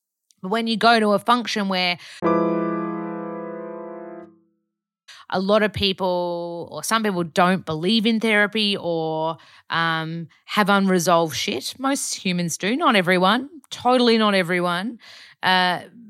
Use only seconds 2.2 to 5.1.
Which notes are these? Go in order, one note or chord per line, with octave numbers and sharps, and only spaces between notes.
F3 G#3 E4 B4 D6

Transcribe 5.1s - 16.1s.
a lot of people or some people don't believe in therapy or um, have unresolved shit, most humans do, not everyone, totally not everyone. Uh,